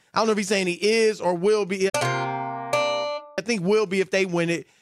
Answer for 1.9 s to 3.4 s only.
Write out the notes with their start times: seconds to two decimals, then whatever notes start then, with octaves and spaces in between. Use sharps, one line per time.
1.94 D4
2.01 C3 A#3 F4
2.73 D4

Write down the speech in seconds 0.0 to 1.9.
I don't know if he's saying he is or will be.